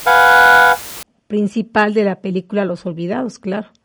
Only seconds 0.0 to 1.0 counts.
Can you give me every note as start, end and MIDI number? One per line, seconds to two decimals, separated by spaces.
0.06 0.72 71
0.06 0.72 77
0.06 0.72 78
0.06 0.72 80